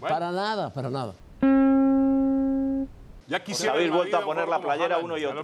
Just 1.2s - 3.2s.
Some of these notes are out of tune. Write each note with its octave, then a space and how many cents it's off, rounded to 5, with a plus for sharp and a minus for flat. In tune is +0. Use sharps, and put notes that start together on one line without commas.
C#4 -45